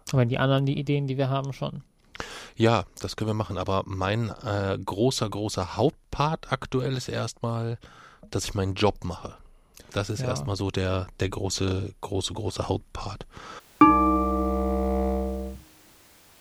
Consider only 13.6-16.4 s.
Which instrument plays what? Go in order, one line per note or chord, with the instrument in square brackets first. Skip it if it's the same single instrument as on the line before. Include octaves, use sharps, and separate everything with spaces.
[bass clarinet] C2 [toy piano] D#4 [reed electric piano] D6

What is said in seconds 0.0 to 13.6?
Aber die anderen die Ideen, die wir haben, schon. Ja, das können wir machen. Aber mein äh, großer, großer Hauptpart aktuell ist erstmal, dass ich meinen Job mache. Das ist ja. erstmal so der, der große, große, große Hauptpart.